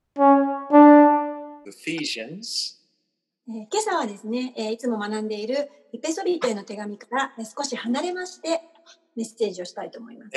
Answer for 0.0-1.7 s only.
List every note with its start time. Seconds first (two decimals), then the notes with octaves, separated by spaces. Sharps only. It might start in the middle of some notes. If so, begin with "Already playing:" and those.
0.19 C#4
0.72 D4